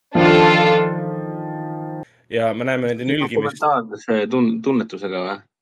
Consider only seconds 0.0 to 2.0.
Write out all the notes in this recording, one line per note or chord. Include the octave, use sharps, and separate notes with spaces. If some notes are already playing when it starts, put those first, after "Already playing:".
D#3 F3 D4 F4 A4